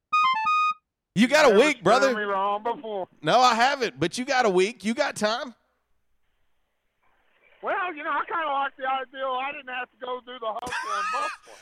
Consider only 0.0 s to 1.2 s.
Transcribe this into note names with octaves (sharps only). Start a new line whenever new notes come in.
D#6
C6
A5
D#6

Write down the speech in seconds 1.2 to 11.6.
You got a week, brother. Me wrong before. No, I haven't, but you got a week. You got time. Well, you know, I kind of like the idea. I didn't have to go do the hustle and bustle.